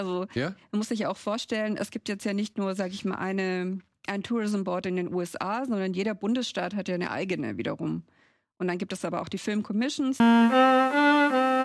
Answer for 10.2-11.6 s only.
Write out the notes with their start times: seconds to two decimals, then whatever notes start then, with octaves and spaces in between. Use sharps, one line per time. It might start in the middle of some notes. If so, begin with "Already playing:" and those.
Already playing: A#3
10.53 C4
10.94 D4
11.34 C4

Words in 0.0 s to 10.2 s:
Also ja? man muss sich ja auch vorstellen, es gibt jetzt ja nicht nur, sage ich mal, eine, ein Tourism Board in den USA, sondern jeder Bundesstaat hat ja eine eigene wiederum. Und dann gibt es aber auch die Film Commissions.